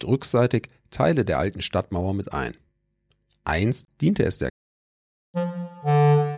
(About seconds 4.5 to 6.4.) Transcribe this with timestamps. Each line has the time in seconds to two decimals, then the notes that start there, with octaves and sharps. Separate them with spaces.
5.36 F3
5.85 D3